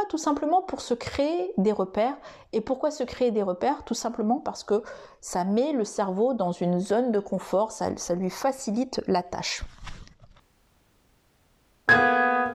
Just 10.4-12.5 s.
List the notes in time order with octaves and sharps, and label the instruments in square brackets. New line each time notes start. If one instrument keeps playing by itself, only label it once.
[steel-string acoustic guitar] A#3 G#4 [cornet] B3 [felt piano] G#6